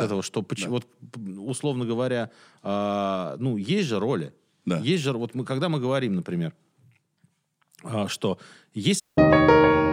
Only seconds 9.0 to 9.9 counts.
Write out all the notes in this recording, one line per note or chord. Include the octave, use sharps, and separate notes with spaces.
F1 D#2 D#3 D#5
C#5
A#4
C#5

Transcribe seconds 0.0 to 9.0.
этого, что, поч- вот, условно говоря, а, ну, есть же роли. Да. Есть же, вот мы, когда мы говорим, например, а, что есть